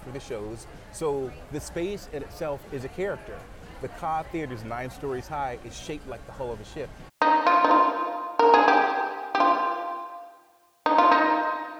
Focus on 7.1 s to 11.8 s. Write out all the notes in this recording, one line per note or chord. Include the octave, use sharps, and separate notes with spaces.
D#4
F4
D#4
F4
A#4
G#4
G4
G4
F4
D#4
F4
D#4